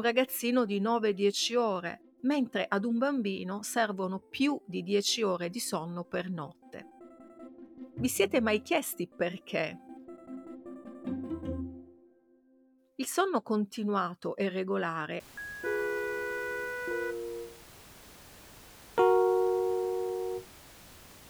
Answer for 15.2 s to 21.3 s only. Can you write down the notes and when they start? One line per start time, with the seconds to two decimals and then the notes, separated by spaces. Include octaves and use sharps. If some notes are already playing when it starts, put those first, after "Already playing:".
15.37 G#6
15.64 F4 G#4 B4
16.87 F4 A#4
18.98 F#4 A#4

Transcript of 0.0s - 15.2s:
ragazzino di 9-10 ore, mentre ad un bambino servono più di 10 ore di sonno per notte. Vi siete mai chiesti perché? Il sonno continuato e regolare